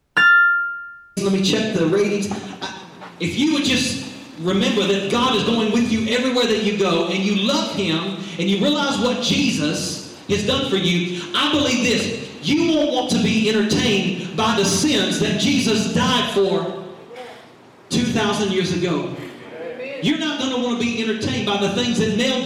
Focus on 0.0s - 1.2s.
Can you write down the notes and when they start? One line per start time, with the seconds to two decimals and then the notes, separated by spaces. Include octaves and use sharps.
0.17 F6 A6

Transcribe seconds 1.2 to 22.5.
let me check the ratings. If you would just remember that God is going with you everywhere that you go, and you love Him, and you realize what Jesus has done for you, I believe this: you won't want to be entertained by the sins that Jesus died for two thousand years ago. You're not going to want to be entertained by the things that nailed